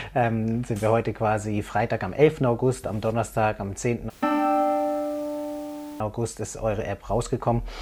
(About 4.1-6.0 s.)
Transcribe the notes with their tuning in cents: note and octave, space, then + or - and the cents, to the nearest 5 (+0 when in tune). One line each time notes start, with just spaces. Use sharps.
D4 +15 G5 -10 E6 +0